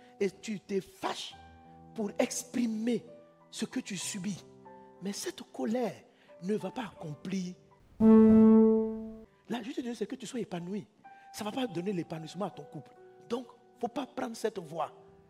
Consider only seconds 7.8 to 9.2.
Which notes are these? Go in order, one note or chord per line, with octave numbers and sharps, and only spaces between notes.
A3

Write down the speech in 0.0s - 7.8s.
Et tu te fâches pour exprimer ce que tu subis. Mais cette colère, ne va pas accomplir.